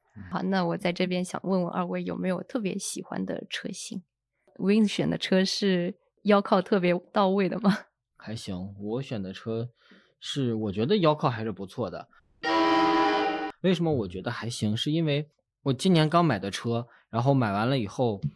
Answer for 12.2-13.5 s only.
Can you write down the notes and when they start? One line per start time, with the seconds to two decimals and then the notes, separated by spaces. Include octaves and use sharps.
12.45 D#4 E4 G#4 A#4 C#5 G5